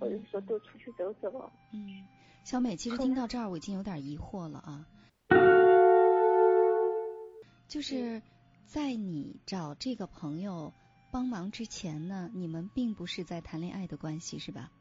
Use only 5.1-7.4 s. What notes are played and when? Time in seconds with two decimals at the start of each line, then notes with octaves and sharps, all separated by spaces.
5.31 F#4 A4 F5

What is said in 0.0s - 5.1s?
或者是说多出去走走。嗯。小美，其实听到这儿我已经有点疑惑了啊，